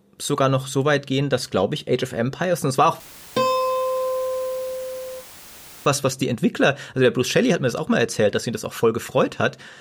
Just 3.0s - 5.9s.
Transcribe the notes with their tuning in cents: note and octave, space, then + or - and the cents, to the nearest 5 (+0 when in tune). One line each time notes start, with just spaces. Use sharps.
C5 -20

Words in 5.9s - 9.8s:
was, was die Entwickler, also der Bruce Shelley hat mir das auch mal erzählt, dass ihn das auch voll gefreut hat,